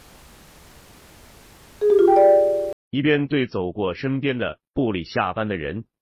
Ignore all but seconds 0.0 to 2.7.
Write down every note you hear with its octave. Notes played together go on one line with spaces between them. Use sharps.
G#4
G4
F4
G5
D5